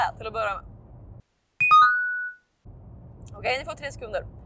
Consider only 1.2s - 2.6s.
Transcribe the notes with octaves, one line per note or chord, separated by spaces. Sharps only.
D#7
D#6
F#6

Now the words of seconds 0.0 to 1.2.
är till att börja med?